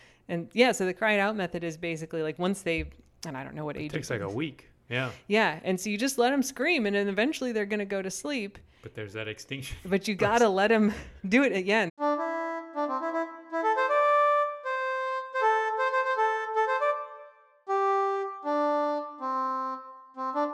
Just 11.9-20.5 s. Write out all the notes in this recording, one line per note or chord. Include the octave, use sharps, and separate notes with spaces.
D4
E4
D4
C4
E4
E4
E4
A4
C5
D5
C5
C5
A4
C5
C5
C5
A4
A4
C5
D5
G4
D4
C4
C4
D4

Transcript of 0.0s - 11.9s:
And yeah, so the cry it out method is basically like once they, and I don't know what age It takes like a week. Yeah. Yeah. And so you just let them scream and then eventually they're going to go to sleep. But there's that extinction. But you got to let them do it again.